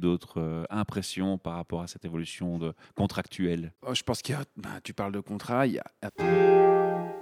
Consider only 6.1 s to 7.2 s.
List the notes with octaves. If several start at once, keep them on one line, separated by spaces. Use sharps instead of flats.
F3 D#4 G4 G#4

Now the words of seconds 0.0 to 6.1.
d'autres euh, impressions par rapport à cette évolution de contractuelle? Oh, Je pense qu'il y a, ben, tu parles de contrat, il y a un